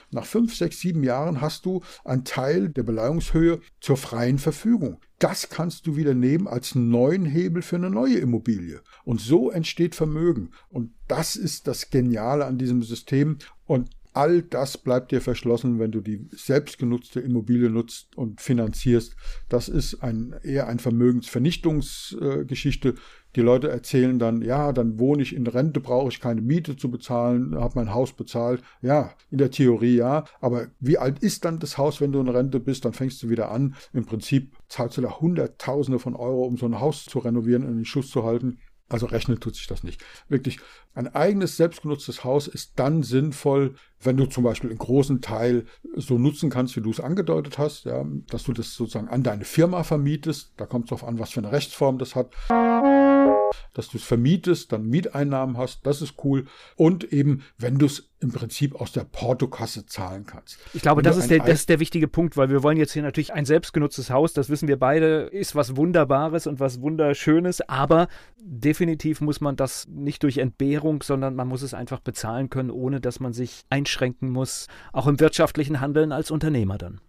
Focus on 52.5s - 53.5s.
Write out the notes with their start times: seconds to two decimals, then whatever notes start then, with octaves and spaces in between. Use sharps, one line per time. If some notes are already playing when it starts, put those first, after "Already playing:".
Already playing: A#3 C#5 F#5 C#6
52.81 C#4
53.25 G#4 C5 D#5 G#5 C#6